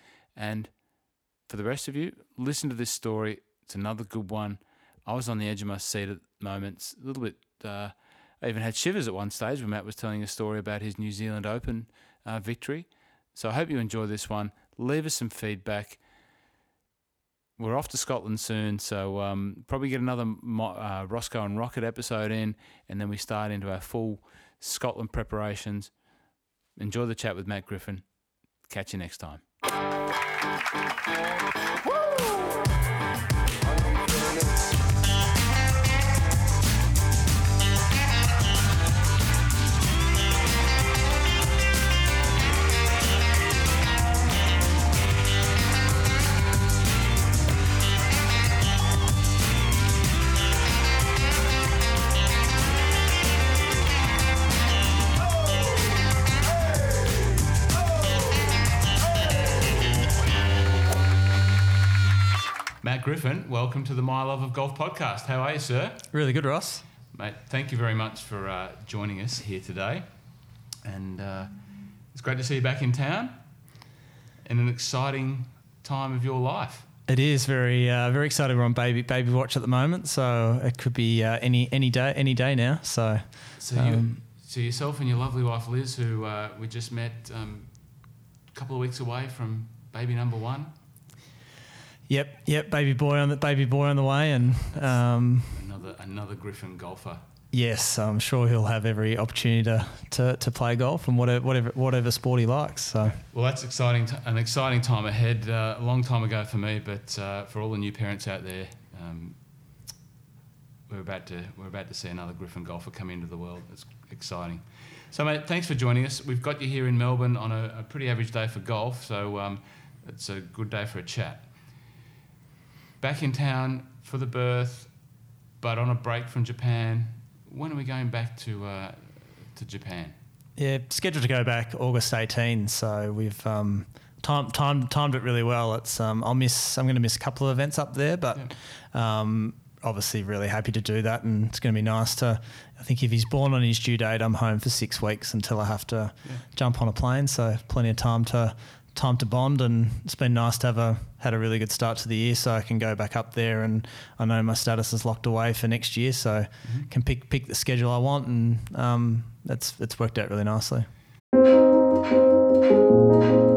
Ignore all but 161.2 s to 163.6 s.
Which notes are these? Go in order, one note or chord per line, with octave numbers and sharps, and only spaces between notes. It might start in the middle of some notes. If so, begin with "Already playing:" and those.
C4
D#4
D#4
D#4
C4
D#4
C4
G#3
A#2
D#4
C4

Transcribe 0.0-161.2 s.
And for the rest of you, listen to this story. It's another good one. I was on the edge of my seat at moments, a little bit. Uh, I even had shivers at one stage when Matt was telling a story about his New Zealand Open uh, victory. So I hope you enjoy this one. Leave us some feedback. We're off to Scotland soon, so um, probably get another uh, Roscoe and Rocket episode in, and then we start into our full Scotland preparations. Enjoy the chat with Matt Griffin. Catch you next time. Matt Griffin, welcome to the My Love of Golf podcast. How are you, sir? Really good, Ross. Mate, thank you very much for uh, joining us here today. And uh, it's great to see you back in town in an exciting time of your life. It is very uh, very exciting. We're on baby baby watch at the moment, so it could be uh, any any day any day now. So, so, um, you, so yourself and your lovely wife Liz, who uh, we just met um, a couple of weeks away from baby number one. Yep, yep, baby boy on the baby boy on the way, and um, another another Griffin golfer. Yes, I'm sure he'll have every opportunity to, to, to play golf and whatever whatever whatever sport he likes. So well, that's exciting. T- an exciting time ahead. Uh, a long time ago for me, but uh, for all the new parents out there, um, we're about to we're about to see another Griffin golfer come into the world. It's exciting. So, mate, thanks for joining us. We've got you here in Melbourne on a, a pretty average day for golf, so um, it's a good day for a chat back in town for the birth, but on a break from Japan. When are we going back to uh, to Japan? Yeah, scheduled to go back August 18. So we've um, timed, timed timed it really well. It's um, I'll miss. I'm going to miss a couple of events up there, but. Yeah. Um, obviously, really happy to do that, and it's going to be nice to. I think if he's born on his due date, I'm home for six weeks until I have to yeah. jump on a plane. So plenty of time to time to bond, and it's been nice to have a had a really good start to the year, so I can go back up there, and I know my status is locked away for next year, so mm-hmm. can pick pick the schedule I want, and um, it's it's worked out really nicely.